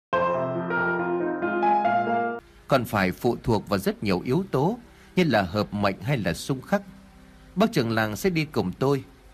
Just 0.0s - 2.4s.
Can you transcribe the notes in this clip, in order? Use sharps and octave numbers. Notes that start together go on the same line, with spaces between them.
F2 C5
C3
F3
A#4
F2
C4 F4
C4 D#4
G#3 F4
G#3 G#5
A#2 F5
A#3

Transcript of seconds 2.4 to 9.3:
Còn phải phụ thuộc vào rất nhiều yếu tố, Như là hợp mệnh hay là xung khắc. Bác trường làng sẽ đi cùng tôi.